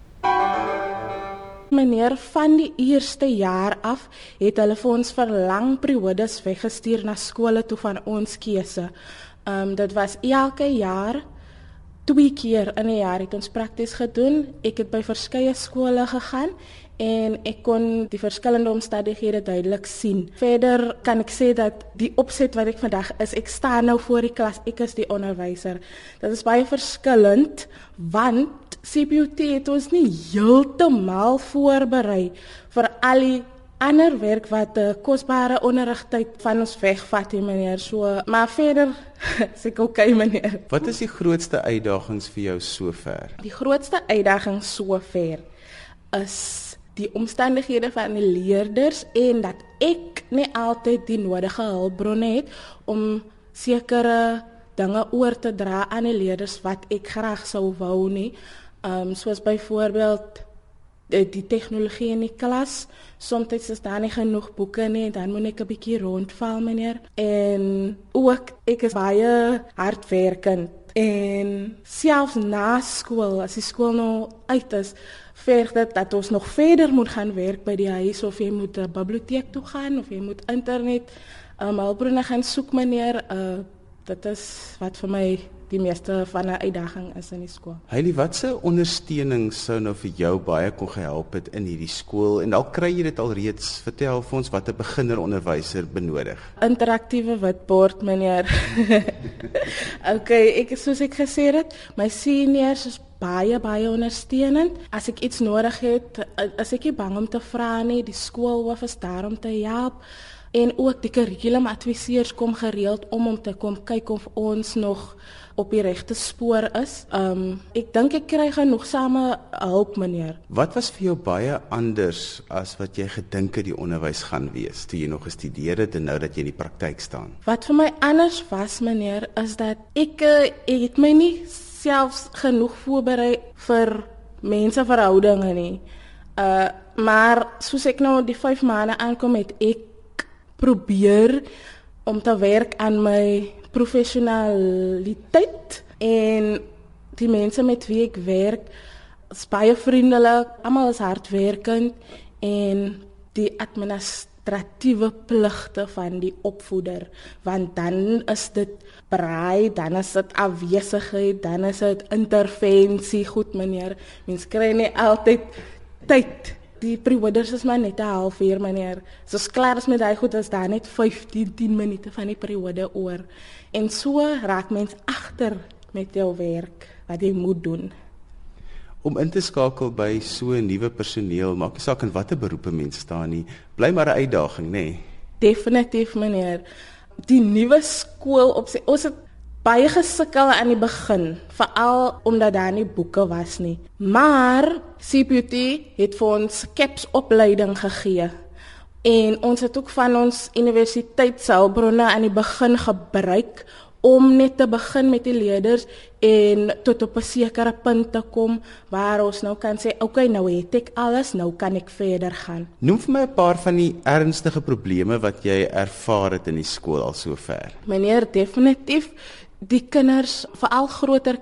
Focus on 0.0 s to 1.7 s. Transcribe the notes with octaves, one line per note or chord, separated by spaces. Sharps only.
F#4 G5 B5
G3
A2
G3
G3
A2
G3